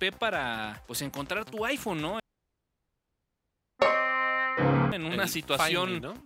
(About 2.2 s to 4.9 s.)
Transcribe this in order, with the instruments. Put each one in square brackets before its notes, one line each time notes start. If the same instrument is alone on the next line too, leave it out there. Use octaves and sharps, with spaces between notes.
[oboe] C4 [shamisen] C#5 [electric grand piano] D#5 C6 D6
[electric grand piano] C#2 G#2 B4 [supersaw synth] C#3 F3 A#3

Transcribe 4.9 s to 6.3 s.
En una El situación Find Me, ¿no?